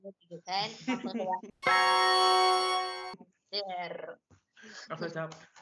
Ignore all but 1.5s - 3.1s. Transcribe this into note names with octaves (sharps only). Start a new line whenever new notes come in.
F#4 C5 G#5 A#5 C#6 E6